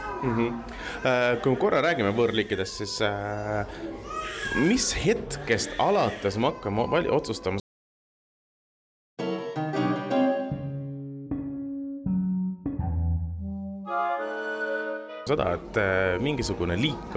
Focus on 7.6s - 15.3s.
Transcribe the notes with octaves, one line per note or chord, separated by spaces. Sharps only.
F#3 E4 A4 A#4
A#4
D#3
B2 F#3 D4 D#4 G4
G3
G#3 C4 F4 C#5 D5
C#3
C#4
F#3
C#4
E2
G3
F4 C#5 G#5 D6 D#6
A3 D#4 C#5 F#6
B4 D#5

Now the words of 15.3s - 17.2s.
seda, et äh, mingisugune liik